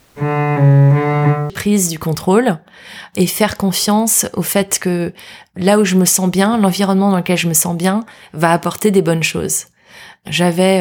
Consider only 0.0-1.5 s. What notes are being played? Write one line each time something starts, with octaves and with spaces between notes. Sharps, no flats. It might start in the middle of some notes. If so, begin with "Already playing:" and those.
D3
C#3
D3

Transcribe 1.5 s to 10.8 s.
prise du contrôle et faire confiance au fait que là où je me sens bien, l'environnement dans lequel je me sens bien, va apporter des bonnes choses. J'avais